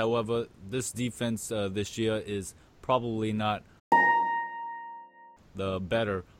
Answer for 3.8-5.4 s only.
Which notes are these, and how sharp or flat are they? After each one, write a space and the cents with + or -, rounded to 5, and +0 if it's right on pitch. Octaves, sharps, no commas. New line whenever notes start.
A#5 +0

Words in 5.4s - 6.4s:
the better